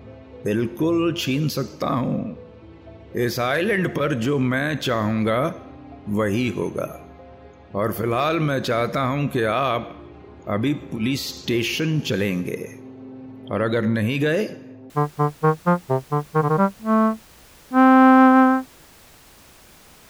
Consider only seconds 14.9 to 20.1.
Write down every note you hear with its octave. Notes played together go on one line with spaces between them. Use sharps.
D3
D3
D#3
F3
C3
D3
D#3
D3
D#3
G3
A3
C4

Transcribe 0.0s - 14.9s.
बिल्कुल छीन सकता हूँ। इस आइलैंड पर जो मैं चाहूँगा, वही होगा। और फ़िलहाल मैं चाहता हूँ कि आप अभी पुलिस स्टेशन चलेंगे। और अगर नहीं गए